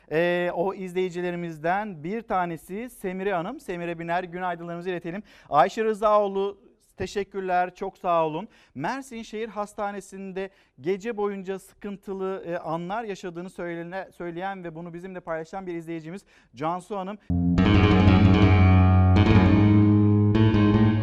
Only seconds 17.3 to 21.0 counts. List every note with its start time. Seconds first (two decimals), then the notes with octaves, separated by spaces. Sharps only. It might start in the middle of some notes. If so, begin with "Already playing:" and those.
Already playing: F2
17.58 F#2
17.65 G#2
17.74 F#2
17.83 G#2
17.91 F#2
18.00 G#2
18.07 F#2
18.16 G#2
18.25 F#2
18.34 G#2
18.42 F#2
19.16 G#2
19.26 F2 A2
19.35 F#2
19.46 G#2
20.35 A2
20.54 G#2
20.74 A2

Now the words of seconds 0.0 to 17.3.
Ee, o izleyicilerimizden bir tanesi Semire Hanım. Semire Biner günaydınlarımızı iletelim. Ayşe Rızaoğlu Teşekkürler, çok sağ olun. Mersin Şehir Hastanesi'nde gece boyunca sıkıntılı e, anlar yaşadığını söyleyen ve bunu bizimle paylaşan bir izleyicimiz Cansu Hanım.